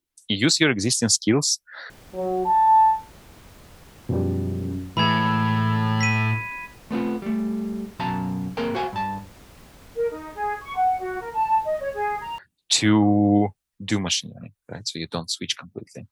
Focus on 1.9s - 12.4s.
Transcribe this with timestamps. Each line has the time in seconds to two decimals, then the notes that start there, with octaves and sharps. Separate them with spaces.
2.14 F#3
2.45 A5
4.09 F#2 B2 F3 G3
4.97 A2 E3 G#3 B5 E6 G#6
6.01 B6 D#7
6.91 A3 B3 C4 F4
7.22 G3 A3
7.99 F#2 B2 F#3 F5 A5 A#5
8.57 G#2 A#3 C4 G#4 A#4 G5
8.75 F#4 C5 F5 G#5
8.93 G2 A5
9.95 A#4
10.10 D#4
10.35 G#4
10.62 C#6
10.75 F#5
10.99 F#4
11.19 A#4
11.32 A5
11.65 D#5
11.80 C#5
11.93 G#4
12.19 A#5